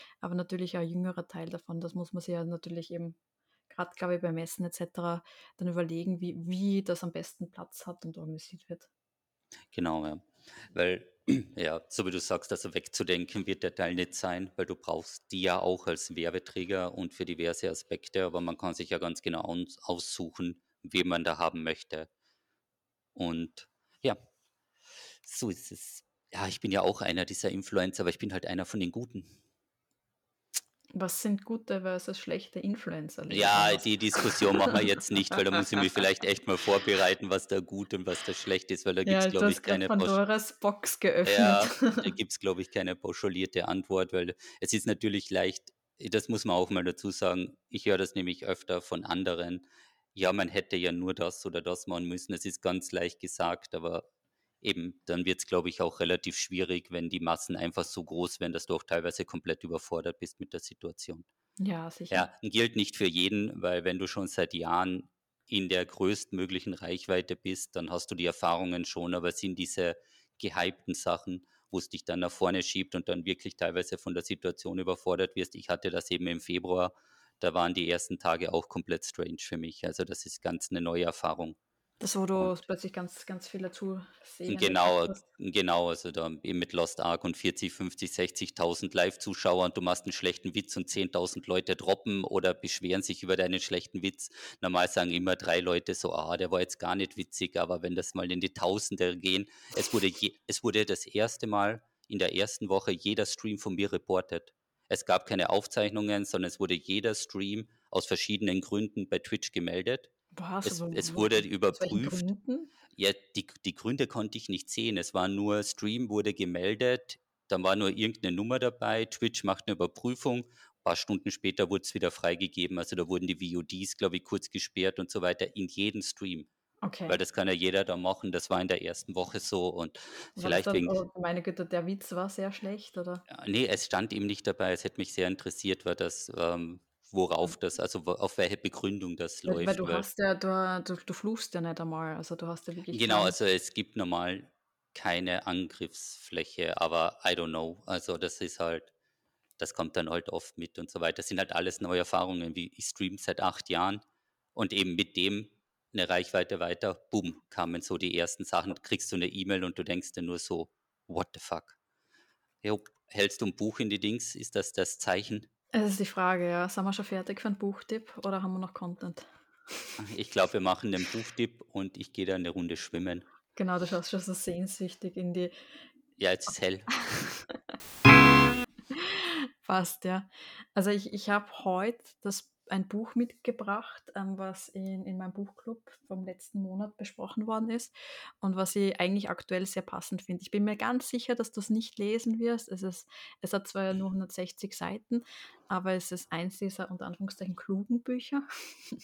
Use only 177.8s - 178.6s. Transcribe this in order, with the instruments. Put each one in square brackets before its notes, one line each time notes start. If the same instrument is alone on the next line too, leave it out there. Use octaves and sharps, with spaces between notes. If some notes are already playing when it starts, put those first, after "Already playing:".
[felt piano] C#2 C7 [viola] B3 [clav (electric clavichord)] E4 G#5 [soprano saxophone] C6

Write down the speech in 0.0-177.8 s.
aber natürlich auch ein jüngerer Teil davon. Das muss man sich ja natürlich eben gerade glaube ich beim Messen etc., dann überlegen, wie, wie das am besten Platz hat und organisiert wird. Genau, ja. Weil, ja, so wie du sagst, also wegzudenken wird der Teil nicht sein, weil du brauchst die ja auch als Werbeträger und für diverse Aspekte, aber man kann sich ja ganz genau aussuchen, wen man da haben möchte. Und ja, so ist es. Ja, ich bin ja auch einer dieser Influencer, aber ich bin halt einer von den Guten. Was sind gute versus schlechte Influencer? Ja, die Diskussion machen wir jetzt nicht, weil da muss ich mich vielleicht echt mal vorbereiten, was da gut und was da schlecht ist, weil da gibt es, ja, glaube ich, keine Pandoras Box geöffnet. Ja, da gibt es, glaube ich, keine pauschalierte Antwort, weil es ist natürlich leicht, das muss man auch mal dazu sagen, ich höre das nämlich öfter von anderen, ja, man hätte ja nur das oder das machen müssen. Es ist ganz leicht gesagt, aber eben, dann wird es, glaube ich, auch relativ schwierig, wenn die Massen einfach so groß werden, dass du auch teilweise komplett überfordert bist mit der Situation. Ja, sicher. Ja, gilt nicht für jeden, weil wenn du schon seit Jahren in der größtmöglichen Reichweite bist, dann hast du die Erfahrungen schon, aber es sind diese gehypten Sachen, wo es dich dann nach vorne schiebt und dann wirklich teilweise von der Situation überfordert wirst. Ich hatte das eben im Februar, da waren die ersten Tage auch komplett strange für mich. Also das ist ganz eine neue Erfahrung. Das, wo du und plötzlich ganz, ganz viele zusehen. Genau, genau, also da eben mit Lost Ark und 40, 50, 60.000 Live-Zuschauer und du machst einen schlechten Witz und 10.000 Leute droppen oder beschweren sich über deinen schlechten Witz. Normal sagen immer drei Leute so, ah, der war jetzt gar nicht witzig, aber wenn das mal in die Tausende gehen, es wurde, je, es wurde das erste Mal in der ersten Woche jeder Stream von mir reportet. Es gab keine Aufzeichnungen, sondern es wurde jeder Stream aus verschiedenen Gründen bei Twitch gemeldet was, es, es wurde überprüft. Ja, die, die Gründe konnte ich nicht sehen. Es war nur, Stream wurde gemeldet, dann war nur irgendeine Nummer dabei, Twitch macht eine Überprüfung, ein paar Stunden später wurde es wieder freigegeben. Also da wurden die VODs, glaube ich, kurz gesperrt und so weiter in jedem Stream. Okay. Weil das kann ja jeder da machen. Das war in der ersten Woche so und war vielleicht dann, wegen. Oh, meine Güte, der Witz war sehr schlecht, oder? Nee, es stand ihm nicht dabei. Es hätte mich sehr interessiert, weil das ähm, worauf das, also auf welche Begründung das weil, läuft. Weil du hast ja, du, du, du fluchst ja nicht einmal, also du hast ja wirklich. Genau, also es gibt normal keine Angriffsfläche, aber I don't know. Also das ist halt, das kommt dann halt oft mit und so weiter. Das sind halt alles neue Erfahrungen, wie ich stream seit acht Jahren und eben mit dem eine Reichweite weiter, boom, kamen so die ersten Sachen, kriegst du eine E-Mail und du denkst dir nur so, what the fuck? Jo, hältst du ein Buch in die Dings? Ist das das Zeichen? Das ist die Frage, ja. Sind wir schon fertig für einen Buchtipp oder haben wir noch Content? Ich glaube, wir machen einen Buchtipp und ich gehe da eine Runde schwimmen. Genau, du schaust schon so sehnsüchtig in die. Ja, jetzt ist hell.